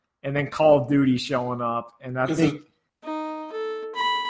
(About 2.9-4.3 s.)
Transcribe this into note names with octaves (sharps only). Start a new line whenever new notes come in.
D#4
A4
B5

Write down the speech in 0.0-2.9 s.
and then Call of Duty showing up, and I Because think it,